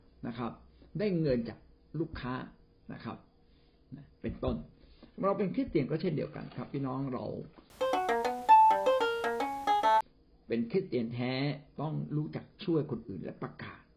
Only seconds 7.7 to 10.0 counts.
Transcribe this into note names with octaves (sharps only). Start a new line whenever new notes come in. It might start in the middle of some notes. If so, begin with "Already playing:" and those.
C5
F#4
A#3
B3
A5
G3
C5
A#4
A#3
C#4
G#4
A3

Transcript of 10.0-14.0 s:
เป็นคริสเตียนแท้ต้องรู้จักช่วยคนอื่นและประกาศ